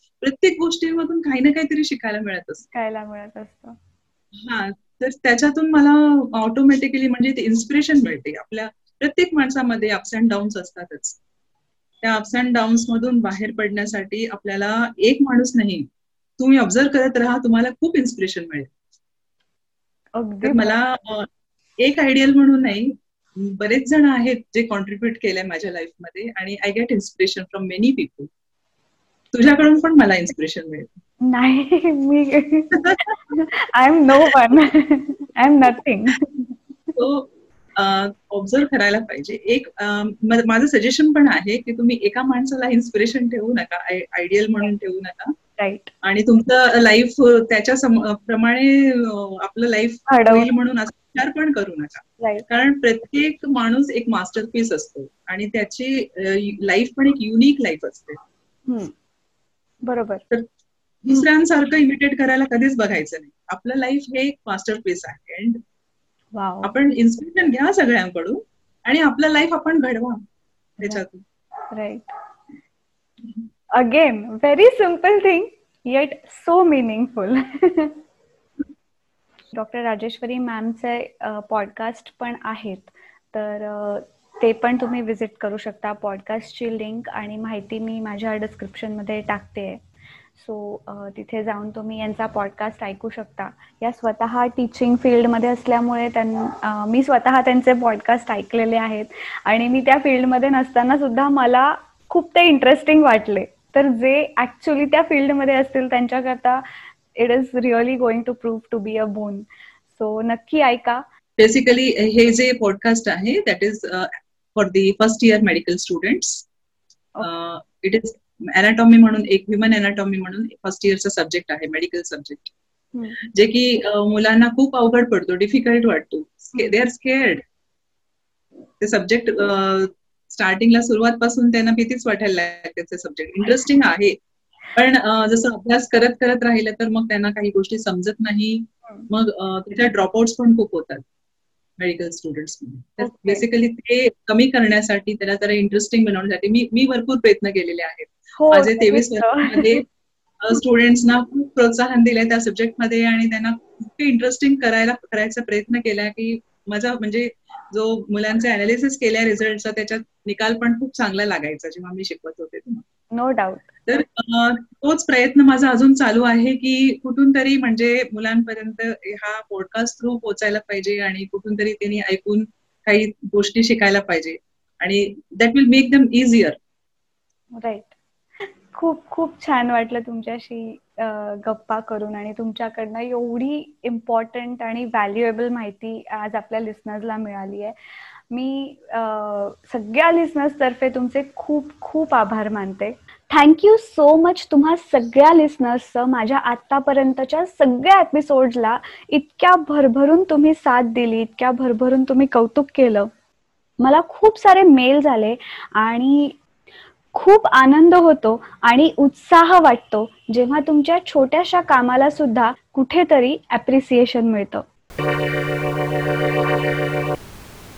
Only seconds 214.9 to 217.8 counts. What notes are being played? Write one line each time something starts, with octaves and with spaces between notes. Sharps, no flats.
D3 F#4 A#4 C5 D5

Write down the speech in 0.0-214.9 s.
प्रत्येक गोष्टीमधून काही ना काहीतरी शिकायला मिळत असतं. मिळत असतं. हा. तर त्याच्यातून मला ऑटोमॅटिकली म्हणजे ते इन्स्पिरेशन मिळते. आपल्या प्रत्येक माणसामध्ये अप्स अँड डाऊन्स असतातच. त्या अप्स अँड डाऊन्स मधून बाहेर पडण्यासाठी आपल्याला एक माणूस नाही तुम्ही ऑब्झर्व करत राहा तुम्हाला खूप इन्स्पिरेशन मिळेल. मला एक आयडियल म्हणून नाही बरेच जण आहेत जे कॉन्ट्रीब्युट केलंय माझ्या लाईफमध्ये आणि I get inspiration from many people तुझ्याकडून पण मला इन्स्पिरेशन मिळेल. नाही मी I am no one I am nothing so observe करायला पाहिजे. एक माझं सजेशन पण आहे की तुम्ही एका माणसाला इन्स्पिरेशन ठेवू नका आयडियल म्हणून ठेवू नका. राईट आणि तुमचं लाईफ त्याच्या प्रमाणे आपलं लाईफ होईल म्हणून असं विचार पण करू नका. कारण प्रत्येक माणूस एक मास्टरपीस असतो आणि त्याची लाईफ पण एक युनिक लाईफ असते. बरोबर. तर दुसऱ्यांसारखं इमिटेट करायला कधीच बघायचं नाही. आपलं लाईफ हे एक मास्टरपीस आहे. अँड आपण इन्स्पिरेशन घ्या सगळ्यांकडून आणि आपलं लाईफ आपण घडवा त्याच्यातून. Right again very simple thing yet so meaningful doctor Rajeshwari मॅमचे podcast पण आहेत. तर ते पण तुम्ही विजिट करू शकता. पॉडकास्टची लिंक आणि माहिती मी माझ्या डिस्क्रिप्शनमध्ये टाकते. सो तिथे जाऊन तुम्ही यांचा पॉडकास्ट ऐकू शकता. या स्वतः टीचिंग फील्डमध्ये असल्यामुळे त्यां मी स्वतः त्यांचे पॉडकास्ट ऐकलेले आहेत. आणि मी त्या फील्डमध्ये नसताना सुद्धा मला खूप ते इंटरेस्टिंग वाटले. तर जे ऍक्च्युली त्या फील्डमध्ये असतील त्यांच्याकरता it is really going to prove to be a boon so नक्की ऐका. बेसिकली हे जे पॉडकास्ट आहे that is for the first year medical students it is anatomy म्हणून एक ह्युमन अनाटॉमी म्हणून फर्स्ट इयरचा सब्जेक्ट आहे मेडिकल सब्जेक्ट जे की मुलांना खूप अवघड पडतो डिफिकल्ट वाटतो. दे आर स्केअर्ड ते सब्जेक्ट स्टार्टिंगला सुरुवात पासून त्यांना भीतीच वाटायला लागते सब्जेक्ट इंटरेस्टिंग आहे. पण जसं अभ्यास करत करत राहिलं तर मग त्यांना काही गोष्टी समजत नाही. मग त्याच्या ड्रॉपआउट पण खूप होतात. मेडिकल स्टुडंट्समध्ये तर बेसिकली ते कमी करण्यासाठी त्याला जरा इंटरेस्टिंग बनवण्यासाठी मी मी भरपूर प्रयत्न केलेले आहेत. हो, माझे तेवीस वर्षांमध्ये स्टुडंट्सना खूप प्रोत्साहन दिलंय त्या सब्जेक्टमध्ये आणि त्यांना खूप इंटरेस्टिंग करायला करायचा प्रयत्न केला की माझा म्हणजे जो मुलांचे अनालिसिस केल्या रिझल्टचा त्याच्यात निकाल पण खूप चांगला लागायचा जेव्हा मी शिकवत होते नो डाऊट तर तोच प्रयत्न माझा अजून चालू आहे की कुठून तरी म्हणजे मुलांपर्यंत हा पॉडकास्ट थ्रू पोहोचायला पाहिजे आणि कुठून तरी त्यांनी ऐकून काही गोष्टी शिकायला पाहिजे. आणि that will make them easier right खूप खूप छान वाटलं तुमच्याशी गप्पा करून आणि तुमच्याकडनं एवढी इम्पॉर्टंट आणि व्हॅल्युएबल माहिती आज आपल्या लिस्नर्सला मिळाली आहे. मी सगळ्या लिस्नर्स तर्फे तुमचे खूप खूप आभार मानते. थँक्यू सो मच तुम्हा सगळ्या लिस्नर्सचं माझ्या आत्तापर्यंतच्या सगळ्या एपिसोडला इतक्या भरभरून तुम्ही साथ दिली इतक्या भरभरून तुम्ही कौतुक केलं. मला खूप सारे मेल झाले आणि खूप आनंद होतो आणि उत्साह वाटतो जेव्हा तुमच्या छोट्याशा कामाला सुद्धा कुठेतरी अप्रिसिएशन मिळतं.